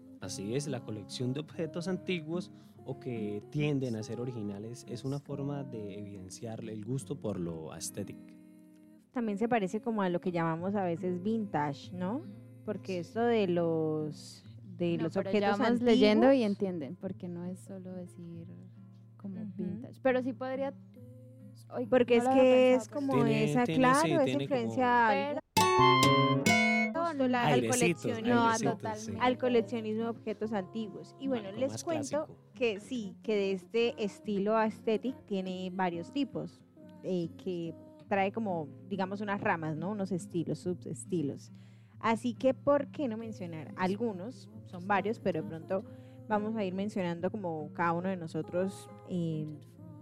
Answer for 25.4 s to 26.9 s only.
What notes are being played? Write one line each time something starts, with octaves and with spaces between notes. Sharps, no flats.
F#4 A5
C3 C6
C#3
A3 B4 F5 C#7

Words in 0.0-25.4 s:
Así es, la colección de objetos antiguos o que tienden a ser originales es una forma de evidenciar el gusto por lo aesthetic. También se parece como a lo que llamamos a veces vintage, ¿no? Porque esto de los de No, los pero objetos ya leyendo y entienden, porque no es solo decir como Ujú. vintage. Pero sí podría... Ay, porque no es que es como Tiene- esa, tiene, claro, sí, esa influencia al